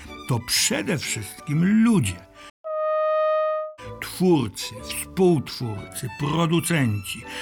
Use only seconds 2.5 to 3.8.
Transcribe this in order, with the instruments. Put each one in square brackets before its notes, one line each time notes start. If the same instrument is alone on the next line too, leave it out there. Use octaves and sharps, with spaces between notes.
[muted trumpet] D#5